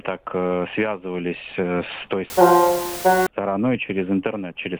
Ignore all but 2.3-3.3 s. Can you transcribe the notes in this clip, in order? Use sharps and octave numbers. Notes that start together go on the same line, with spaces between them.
F#3
F3
F#3